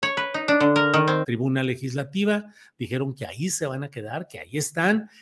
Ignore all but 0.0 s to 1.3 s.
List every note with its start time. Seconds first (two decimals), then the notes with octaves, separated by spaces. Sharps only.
0.03 C#5
0.17 B4
0.34 D#4
0.48 D4
0.60 D3
0.76 A#4
0.94 D#3
1.08 C4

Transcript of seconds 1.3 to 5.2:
tribuna legislativa, dijeron que ahí se van a quedar, que ahí están